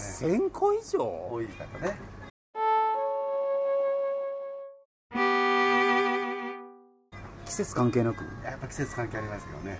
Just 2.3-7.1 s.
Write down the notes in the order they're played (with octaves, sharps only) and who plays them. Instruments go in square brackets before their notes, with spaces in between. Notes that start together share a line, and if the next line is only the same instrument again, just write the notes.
[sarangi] A4
C#5
[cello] B3 G4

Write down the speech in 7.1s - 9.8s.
季節関係なく？やっぱ季節関係ありますけどね。